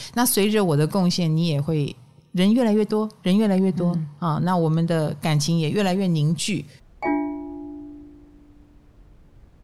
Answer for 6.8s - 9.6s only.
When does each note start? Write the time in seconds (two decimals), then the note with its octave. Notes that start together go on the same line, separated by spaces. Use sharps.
7.03 D4 F4 E5 G#5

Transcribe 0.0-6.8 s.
那随着我的贡献，你也会人越来越多，人越来越多、嗯、啊。那我们的感情也越来越凝聚